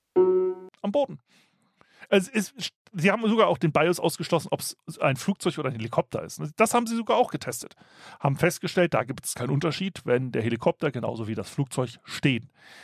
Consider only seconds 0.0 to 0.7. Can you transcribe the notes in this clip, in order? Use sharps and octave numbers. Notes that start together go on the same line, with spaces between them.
F#3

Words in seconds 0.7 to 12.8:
am Boden. Also ist, sie haben sogar auch den BIOS ausgeschlossen, ob es ein Flugzeug oder ein Helikopter ist. Das haben sie sogar auch getestet. Haben festgestellt, da gibt es keinen Unterschied, wenn der Helikopter genauso wie das Flugzeug stehen.